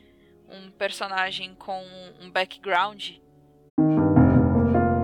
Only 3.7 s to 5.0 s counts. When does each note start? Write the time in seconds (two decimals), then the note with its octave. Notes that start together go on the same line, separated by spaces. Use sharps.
3.78 D#3
3.97 G2
4.16 F1
4.36 F1
4.55 A#3
4.74 F4